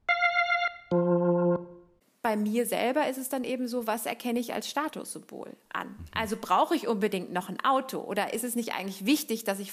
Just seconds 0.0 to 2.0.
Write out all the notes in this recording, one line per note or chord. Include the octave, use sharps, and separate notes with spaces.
F5
F3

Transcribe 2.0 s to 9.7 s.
bei mir selber ist es dann eben so, was erkenne ich als Statussymbol an? Also brauche ich unbedingt noch ein Auto oder ist es nicht eigentlich wichtig, dass ich